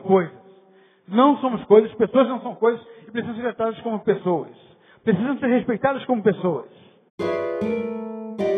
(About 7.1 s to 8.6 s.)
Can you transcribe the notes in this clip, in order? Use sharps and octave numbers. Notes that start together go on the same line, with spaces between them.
F4 G#4 B4 C#5 D5 E5
A3 A#4
F4 G4 D5 D#5 F#5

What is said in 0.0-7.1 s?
coisas. Não somos coisas, pessoas não são coisas e precisam ser tratadas como pessoas. Precisam ser respeitadas como pessoas.